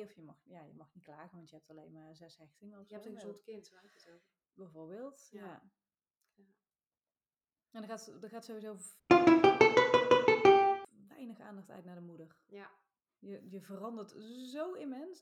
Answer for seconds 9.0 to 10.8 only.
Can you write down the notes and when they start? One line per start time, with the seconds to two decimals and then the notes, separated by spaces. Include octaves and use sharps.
9.11 F4
9.27 E4
9.44 G4
9.61 A4
9.77 B4
9.94 B4
10.11 B4
10.28 A4
10.45 G4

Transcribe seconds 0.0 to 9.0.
Of je mag, ja, je mag niet klagen, want je hebt alleen maar zes hechtingen. Of Je hebt een gezond kind, waar het over? Bijvoorbeeld. Ja. En er gaat, er gaat sowieso